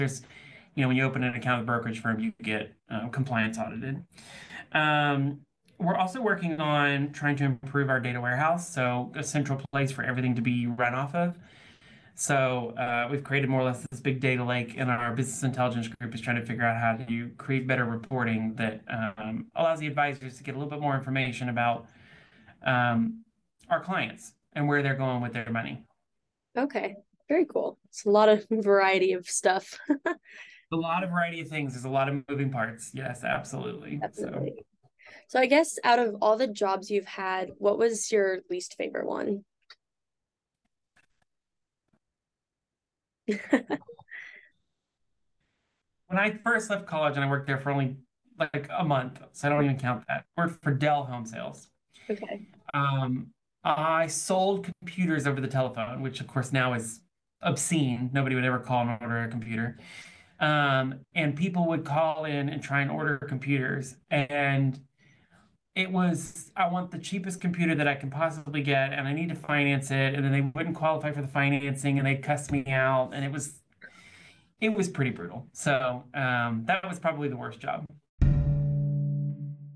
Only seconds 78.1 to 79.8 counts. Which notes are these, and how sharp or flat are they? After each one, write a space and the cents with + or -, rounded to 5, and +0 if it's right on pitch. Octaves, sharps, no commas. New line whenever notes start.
D3 -30 G3 +40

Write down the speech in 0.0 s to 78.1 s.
There's, you know, when you open an account with a brokerage firm, you get uh, compliance audited. Um, we're also working on trying to improve our data warehouse, so a central place for everything to be run off of. So uh, we've created more or less this big data lake, and our business intelligence group is trying to figure out how to create better reporting that um, allows the advisors to get a little bit more information about um, our clients and where they're going with their money. Okay, very cool. It's a lot of variety of stuff. a lot of variety of things. There's a lot of moving parts. Yes, absolutely. Absolutely. So. So I guess out of all the jobs you've had, what was your least favorite one? when I first left college and I worked there for only like a month, so I don't even count that. Worked for Dell Home Sales. Okay. Um, I sold computers over the telephone, which of course now is obscene. Nobody would ever call and order a computer. Um, and people would call in and try and order computers. And it was, I want the cheapest computer that I can possibly get, and I need to finance it. And then they wouldn't qualify for the financing and they cussed me out. And it was, it was pretty brutal. So um, that was probably the worst job.